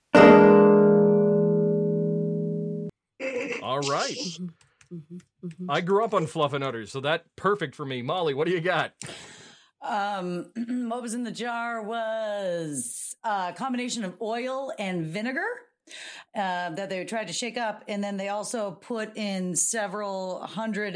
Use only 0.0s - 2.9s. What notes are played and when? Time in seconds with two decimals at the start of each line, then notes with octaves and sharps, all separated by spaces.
0.15 E3 G#3 A#3 D4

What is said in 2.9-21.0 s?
All right. Mm-hmm. I grew up on Fluffernutters, so that perfect for me. Molly, what do you got? Um, what was in the jar was a combination of oil and vinegar uh, that they tried to shake up, and then they also put in several hundred,